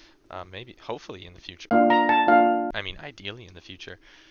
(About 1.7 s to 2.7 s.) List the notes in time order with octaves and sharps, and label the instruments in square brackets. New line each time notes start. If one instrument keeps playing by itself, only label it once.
[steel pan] A#3 D4 F4 F5
A#5
A5
A#3 D4 F4 F5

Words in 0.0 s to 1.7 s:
uh, maybe, hopefully in the future.